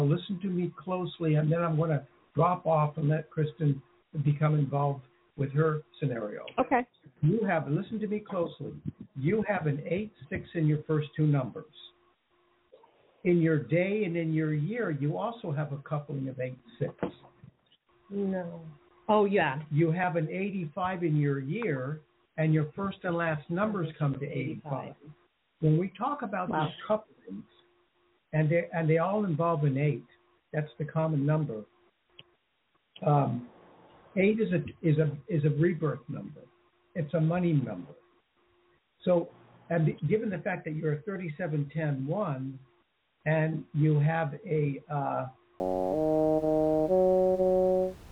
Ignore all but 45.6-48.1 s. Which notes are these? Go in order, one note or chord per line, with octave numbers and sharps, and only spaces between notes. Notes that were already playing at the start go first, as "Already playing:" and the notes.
Already playing: F#2
D#3
D#3
F#3
F#3